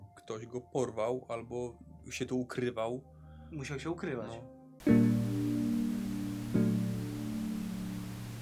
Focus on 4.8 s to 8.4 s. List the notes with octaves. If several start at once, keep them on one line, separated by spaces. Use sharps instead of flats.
A#2 G3 A#3 D4
A#2 F#3 A3 D4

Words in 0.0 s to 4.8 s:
ktoś go porwał, albo się tu ukrywał. Musiał się ukrywać. No.